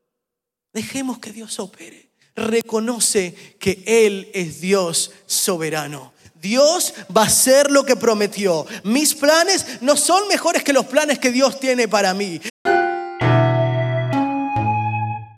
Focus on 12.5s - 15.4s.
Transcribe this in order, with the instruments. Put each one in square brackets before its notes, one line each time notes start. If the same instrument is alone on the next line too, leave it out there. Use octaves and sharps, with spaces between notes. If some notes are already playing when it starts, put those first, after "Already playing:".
[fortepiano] F4 G4 F#6
[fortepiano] E2 D3 [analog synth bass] B2 [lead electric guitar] E5
[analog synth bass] C#4 [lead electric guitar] G#5
[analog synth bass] A2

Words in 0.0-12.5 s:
Dejemos que Dios opere. Reconoce que Él es Dios soberano. Dios va a hacer lo que prometió. Mis planes no son mejores que los planes que Dios tiene para mí.